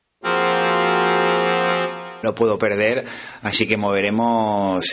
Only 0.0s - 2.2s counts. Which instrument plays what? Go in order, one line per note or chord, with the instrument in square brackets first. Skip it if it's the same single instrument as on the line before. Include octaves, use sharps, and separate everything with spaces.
[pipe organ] F3 C4 [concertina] A#3 F4 F5 [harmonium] F#4 G#4 C5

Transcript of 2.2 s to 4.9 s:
lo puedo perder, así que moveremos